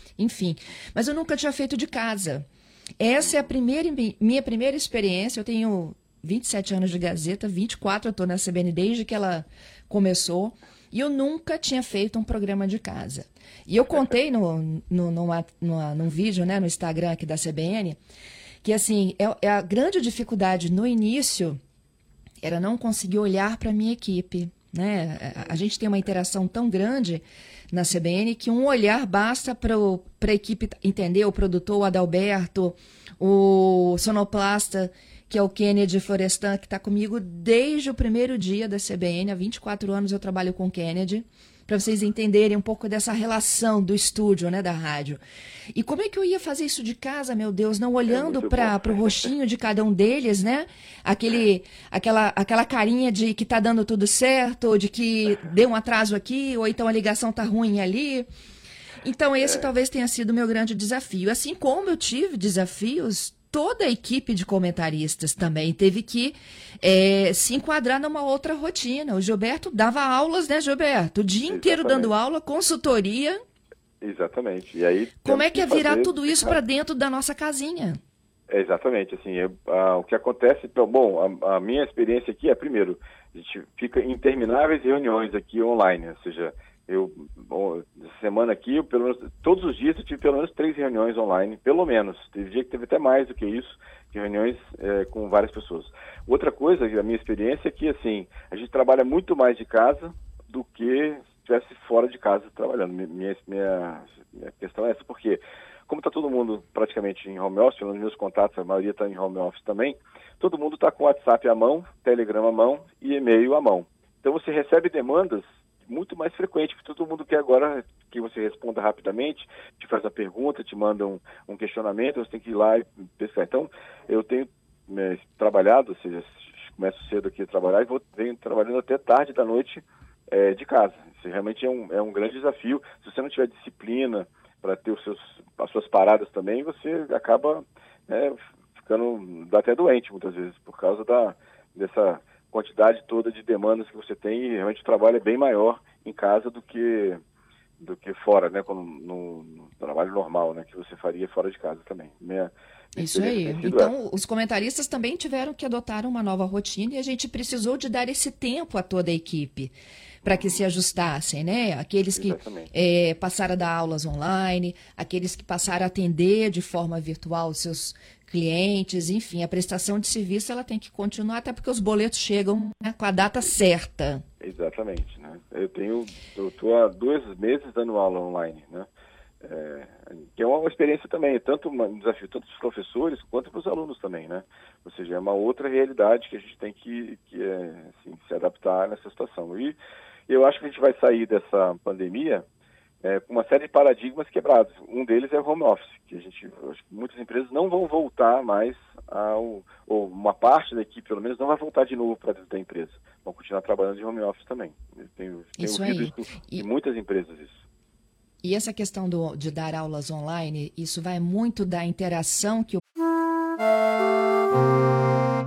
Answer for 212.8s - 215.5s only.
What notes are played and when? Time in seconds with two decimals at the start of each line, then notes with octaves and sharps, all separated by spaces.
212.97 E4
213.59 A3 E5 F5
213.99 G4
214.52 C3 A#3 C4